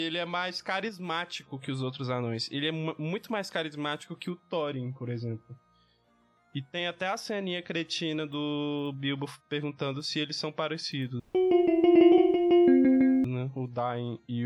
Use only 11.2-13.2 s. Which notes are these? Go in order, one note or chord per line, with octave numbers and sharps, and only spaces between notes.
F#4
F4
E4
F4
E4
F4
F#4
F4
F4
F4
C4
C4
C4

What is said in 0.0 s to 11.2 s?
ele é mais carismático que os outros anões. Ele é muito mais carismático que o Thorin, por exemplo. E tem até a ceninha cretina do Bilbo perguntando se eles são parecidos,